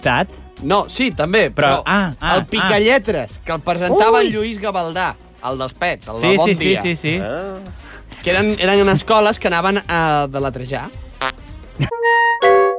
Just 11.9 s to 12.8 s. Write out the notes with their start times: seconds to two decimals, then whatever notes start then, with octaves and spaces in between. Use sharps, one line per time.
11.91 A#4
12.04 A#5
12.42 G4 B4 C#5 F5 B6